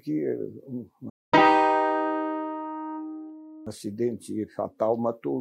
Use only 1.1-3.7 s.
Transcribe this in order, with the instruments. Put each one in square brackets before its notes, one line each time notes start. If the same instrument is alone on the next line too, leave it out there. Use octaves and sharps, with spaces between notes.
[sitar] D#4 [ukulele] G4 B4